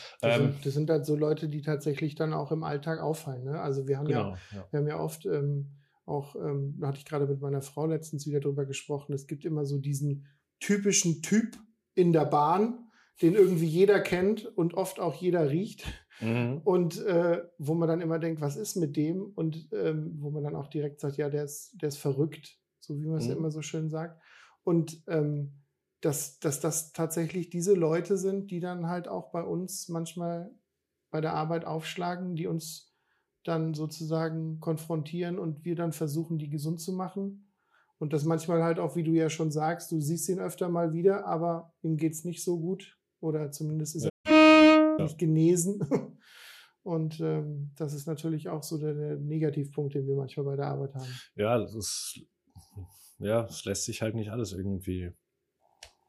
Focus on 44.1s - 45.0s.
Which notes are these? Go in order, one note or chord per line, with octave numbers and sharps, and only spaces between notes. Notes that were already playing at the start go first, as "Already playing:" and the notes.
D#4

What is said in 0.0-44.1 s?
Das, Ähm, sind, das sind halt so Leute, die tatsächlich dann auch im Alltag auffallen. Ne? Also wir haben ja genau, ja. Wir haben ja oft ähm, auch, ähm, da hatte ich gerade mit meiner Frau letztens wieder drüber gesprochen, es gibt immer so diesen typischen Typ in der Bahn, den irgendwie jeder kennt und oft auch jeder riecht. Mhm. Und äh, wo man dann immer denkt, was ist mit dem? Und ähm, wo man dann auch direkt sagt, ja, der ist, der ist verrückt, so wie man es ja Mhm. immer so schön sagt. Und ähm, dass, dass das tatsächlich diese Leute sind, die dann halt auch bei uns manchmal bei der Arbeit aufschlagen, die uns dann sozusagen konfrontieren und wir dann versuchen, die gesund zu machen. Und das manchmal halt auch, wie du ja schon sagst, du siehst ihn öfter mal wieder, aber ihm geht's nicht so gut oder zumindest ist ja.